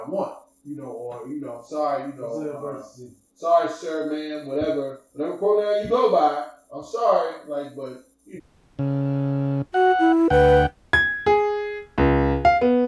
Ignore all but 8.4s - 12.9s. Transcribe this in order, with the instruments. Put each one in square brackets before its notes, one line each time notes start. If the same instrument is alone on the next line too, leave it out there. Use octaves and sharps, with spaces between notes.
[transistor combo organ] C#3
[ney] F#4 [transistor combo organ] F#5
[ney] E4
[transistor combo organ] D2 F#5 G5 [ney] B4
[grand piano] G#6
G#4
C#2
F5
B3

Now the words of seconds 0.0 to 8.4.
I want. You know, or you know, sorry. You know, uh, sorry, sir, ma'am, whatever, whatever pronoun you go by. I'm sorry, like, but you